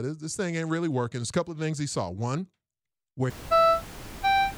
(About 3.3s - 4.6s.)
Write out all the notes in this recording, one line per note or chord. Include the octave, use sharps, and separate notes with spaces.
E5
G5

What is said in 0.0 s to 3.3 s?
this, this thing ain't really working, there's a couple of things he saw. One, where